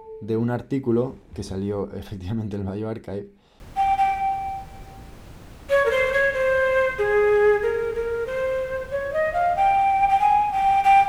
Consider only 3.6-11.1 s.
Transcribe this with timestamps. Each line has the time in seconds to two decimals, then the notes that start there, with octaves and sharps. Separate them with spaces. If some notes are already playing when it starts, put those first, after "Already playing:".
3.76 G5
3.98 G5
5.70 C#5
5.86 A#4
5.91 C5
6.13 C#5
6.34 C5
6.98 G#4
7.63 A#4
7.95 A#4
8.26 C5
8.91 C#5
9.13 D#5
9.34 F5
9.56 G5
10.09 G5
10.20 G#5
10.52 G5
10.84 G5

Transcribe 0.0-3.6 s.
de un artículo que salió efectivamente en el BioArchive